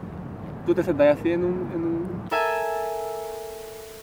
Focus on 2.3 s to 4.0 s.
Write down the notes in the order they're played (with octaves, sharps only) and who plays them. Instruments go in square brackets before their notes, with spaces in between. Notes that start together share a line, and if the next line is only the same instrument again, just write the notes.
[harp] A4 A#4 E5 G#5